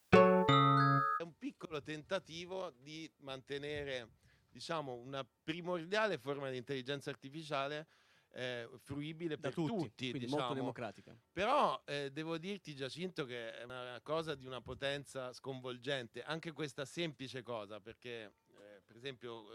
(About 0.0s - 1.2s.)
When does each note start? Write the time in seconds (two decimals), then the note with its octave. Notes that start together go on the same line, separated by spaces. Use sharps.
0.13 F#3 A4 C#5
0.49 C#3 D#6 E6
0.77 F#6 G#6